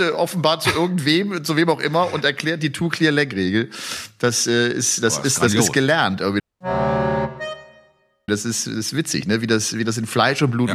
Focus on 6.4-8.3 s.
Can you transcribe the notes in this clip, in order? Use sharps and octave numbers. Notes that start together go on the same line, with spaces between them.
D2 C3 F#3
D#5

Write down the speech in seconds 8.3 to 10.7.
Das ist, das ist witzig, ne? Wie das wie das in Fleisch und Blut ja.